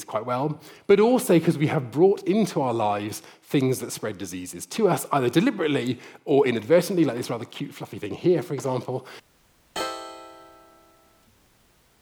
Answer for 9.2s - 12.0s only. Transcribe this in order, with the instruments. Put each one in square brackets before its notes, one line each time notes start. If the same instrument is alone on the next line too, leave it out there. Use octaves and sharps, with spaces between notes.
[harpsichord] E4 G4 D#5 [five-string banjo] A4 C5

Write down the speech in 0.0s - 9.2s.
quite well, but also because we have brought into our lives things that spread diseases to us, either deliberately or inadvertently, like this rather cute, fluffy thing here, for example.